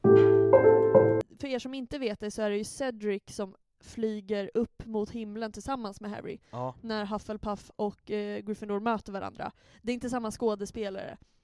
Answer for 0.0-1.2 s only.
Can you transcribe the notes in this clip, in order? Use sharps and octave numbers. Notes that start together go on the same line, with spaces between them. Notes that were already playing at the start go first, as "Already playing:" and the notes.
A2 A3 G4
C5
A4
A2 A3 C5